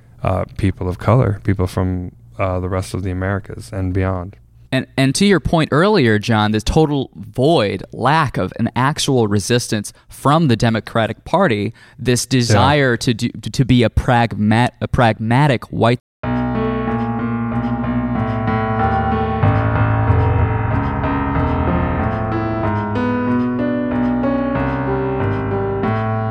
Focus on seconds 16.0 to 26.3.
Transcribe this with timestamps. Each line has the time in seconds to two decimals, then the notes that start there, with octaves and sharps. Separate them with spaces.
16.23 B1
16.55 A3
16.87 A#2
17.19 A#2
17.51 B1
17.84 B1
18.15 A2
18.48 A2
18.79 D#2
19.12 A3
19.43 A1
19.76 A1
20.07 F1
20.39 F1
20.71 C#2
21.04 C#2
21.35 E1
21.67 F3
21.99 A2
22.32 E4
22.63 G#2
22.95 B3
23.27 B2
23.59 D4
23.91 B1
24.23 C#4
24.55 C2
24.88 G3
25.20 G#1
25.51 G3
25.83 A2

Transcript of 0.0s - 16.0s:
uh, people of color, people from uh, the rest of the Americas and beyond. And and to your point earlier, John, this total void, lack of an actual resistance from the Democratic Party, this desire to do, to be a pragmat a pragmatic white